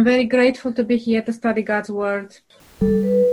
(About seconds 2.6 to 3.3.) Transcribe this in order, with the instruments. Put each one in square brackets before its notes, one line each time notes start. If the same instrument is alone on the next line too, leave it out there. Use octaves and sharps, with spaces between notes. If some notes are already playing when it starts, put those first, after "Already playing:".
[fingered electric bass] G3 [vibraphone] A4
[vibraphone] B4